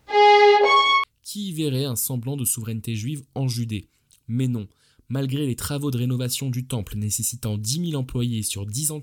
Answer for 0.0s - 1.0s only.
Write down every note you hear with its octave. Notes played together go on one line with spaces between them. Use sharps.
G#4
C#6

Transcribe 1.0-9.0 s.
qui y verrait un semblant de souveraineté juive en Judée. Mais non, malgré les travaux de rénovation du temple nécessitant 10 000 employés sur 10 ans de